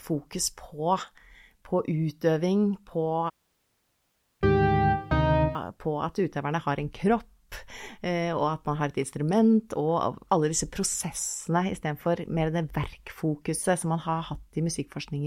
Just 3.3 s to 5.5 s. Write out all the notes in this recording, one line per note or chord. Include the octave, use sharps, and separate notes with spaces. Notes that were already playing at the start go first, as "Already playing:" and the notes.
D2 G#2 D#3 G4
D2 C3 D#3 D#4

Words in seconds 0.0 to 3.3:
fokus på, på utøving, på,